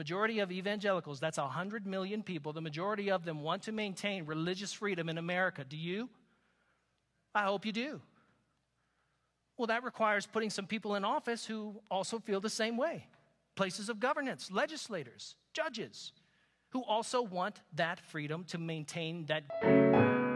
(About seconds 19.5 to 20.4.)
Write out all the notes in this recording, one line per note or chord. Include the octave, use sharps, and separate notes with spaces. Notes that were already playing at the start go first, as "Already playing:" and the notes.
Already playing: E5
C#3 F#3 A3
B2 G#3 B3 G#5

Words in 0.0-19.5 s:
majority of evangelicals, that's 100 million people, the majority of them want to maintain religious freedom in America. Do you? I hope you do. Well, that requires putting some people in office who also feel the same way places of governance, legislators, judges, who also want that freedom to maintain that